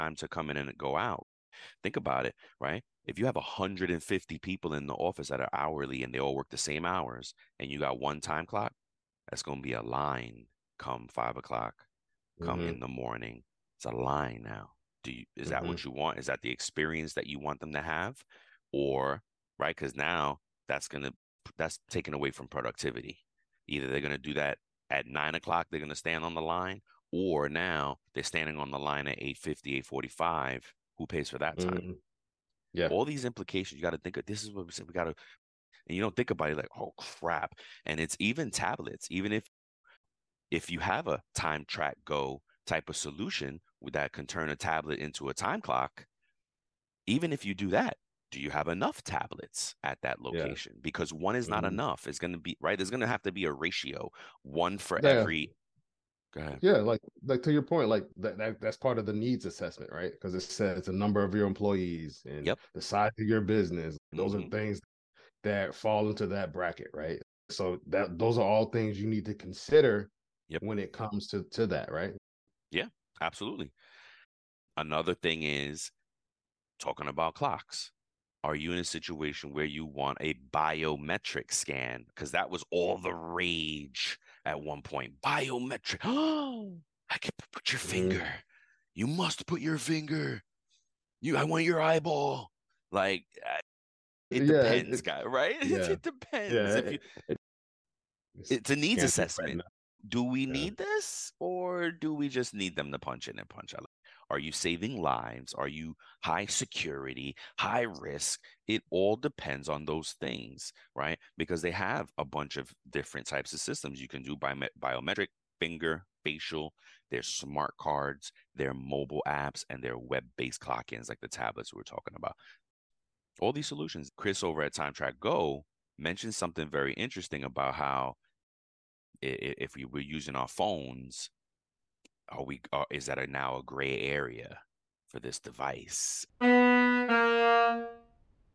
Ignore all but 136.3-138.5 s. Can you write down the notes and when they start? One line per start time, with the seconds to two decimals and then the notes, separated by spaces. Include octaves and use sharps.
136.42 B3
137.09 A#3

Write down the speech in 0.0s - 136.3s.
time to come in and go out think about it right if you have 150 people in the office that are hourly and they all work the same hours and you got one time clock That's going to be a line come five o'clock, come mm-hmm. in the morning. It's a line now. Do you, is mm-hmm. that what mm-hmm. you want? Is that the experience that you want them to have? Or, right? Because now that's going to, that's taken away from productivity. Either they're going to do that at nine o'clock, they're going to stand on the line, or now they're standing on the line at 850, 845. Who pays for that time? Mm-hmm. Yeah. All these implications, you got to think of this is what we said. We got to, and you don't think about it like, oh crap. And it's even tablets, even if if you have a time track go type of solution that can turn a tablet into a time clock, even if you do that, do you have enough tablets at that location? Yeah. Because one is not mm-hmm. enough. It's going to be right. There's going to have to be a ratio, one for yeah. every. Yeah, like like to your point, like that, that that's part of the needs assessment, right? Because it says the number of your employees and yep. the size of your business. Those mm-hmm. are things that fall into that bracket, right? So that those are all things you need to consider yep. when it comes to to that, right? Yeah, absolutely. Another thing is talking about clocks. Are you in a situation where you want a biometric scan? Because that was all the rage at one point. Biometric. Oh, I can put your mm-hmm. finger. You must put your finger. You, I want your eyeball. Like, it yeah, depends, it, guy. Right? Yeah. it depends. Yeah, if you, it, it's a needs assessment do we need this or do we just need them to punch in and punch out? Are you saving lives? Are you high security, high risk? It all depends on those things, right? Because they have a bunch of different types of systems. You can do bi- biometric, finger, facial, their smart cards, their mobile apps, and their web based clock ins, like the tablets we were talking about. All these solutions. Chris over at Time Track Go mentioned something very interesting about how if we were using our phones, are we? Are, is that a, now a gray area for this device?